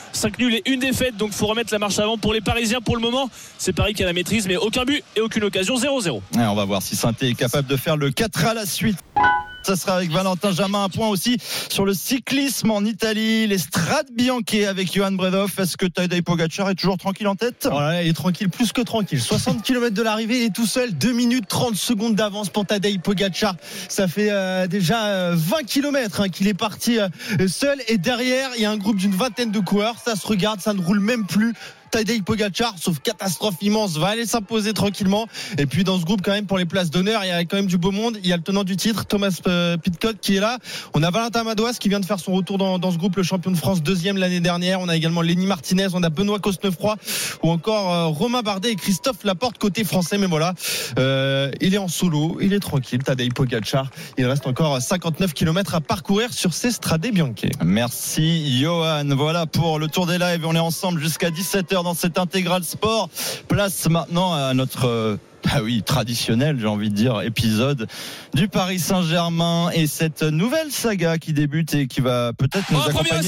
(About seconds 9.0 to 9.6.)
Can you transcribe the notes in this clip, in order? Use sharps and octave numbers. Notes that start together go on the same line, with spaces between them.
G#5 B5 F#6